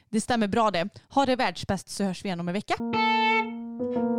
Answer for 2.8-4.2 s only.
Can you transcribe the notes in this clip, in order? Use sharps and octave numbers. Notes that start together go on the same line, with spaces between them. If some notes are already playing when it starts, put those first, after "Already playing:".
Already playing: A#3
A4
B3
A#3